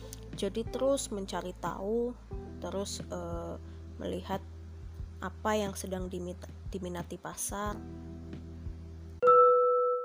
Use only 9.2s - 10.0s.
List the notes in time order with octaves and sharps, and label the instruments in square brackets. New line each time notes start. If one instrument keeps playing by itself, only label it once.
[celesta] B4 E6